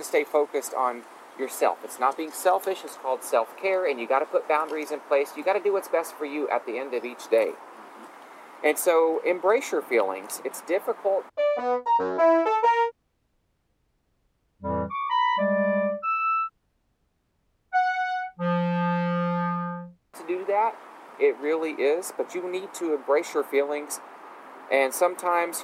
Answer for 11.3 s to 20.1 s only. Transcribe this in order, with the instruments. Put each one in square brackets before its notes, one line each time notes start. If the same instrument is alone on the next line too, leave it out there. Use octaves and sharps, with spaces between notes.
[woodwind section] D5
B3
A#5
F#2
E4
A4
A#4
F2 A2 E3 G3
C#6 D6
A#5 B5
G3 G#3 D5
E6
F#5
F3